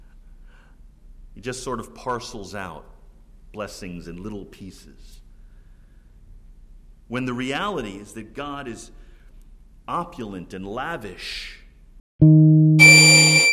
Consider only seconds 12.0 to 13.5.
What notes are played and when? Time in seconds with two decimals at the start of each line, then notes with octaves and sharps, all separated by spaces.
12.22 D#3
12.80 D7